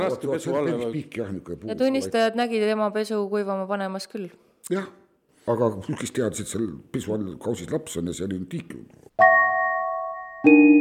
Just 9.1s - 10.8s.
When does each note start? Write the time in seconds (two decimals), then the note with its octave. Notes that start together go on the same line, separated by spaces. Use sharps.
9.19 E5 F#5 C#6 A#6
10.44 D4 D#4 A#4 D#7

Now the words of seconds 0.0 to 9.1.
raske pesu alla. ja tunnistajad nägid tema pesu kuivama panemas küll. jah, aga kes teadis, et seal pesu all kausis laps on ja see oli tiiki